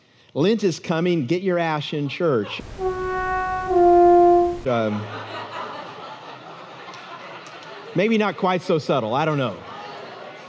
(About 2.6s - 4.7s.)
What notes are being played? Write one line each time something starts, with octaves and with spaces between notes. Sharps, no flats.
F#4
F4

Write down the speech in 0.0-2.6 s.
Lent is coming, get your ash in church.